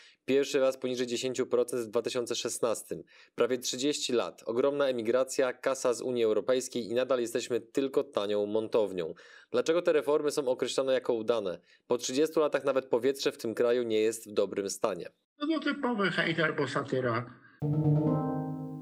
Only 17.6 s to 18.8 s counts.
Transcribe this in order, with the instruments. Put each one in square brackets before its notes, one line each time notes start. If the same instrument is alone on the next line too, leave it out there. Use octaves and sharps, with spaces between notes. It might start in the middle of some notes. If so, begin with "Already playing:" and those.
[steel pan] D3
D#3
D3
D#3
C4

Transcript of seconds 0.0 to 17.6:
Pierwszy raz poniżej 10% w 2016. Prawie 30 lat. Ogromna emigracja, kasa z Unii Europejskiej i nadal jesteśmy tylko tanią montownią. Dlaczego te reformy są określone jako udane? Po 30 latach nawet powietrze w tym kraju nie jest w dobrym stanie. No typowy hejter, bo satyra,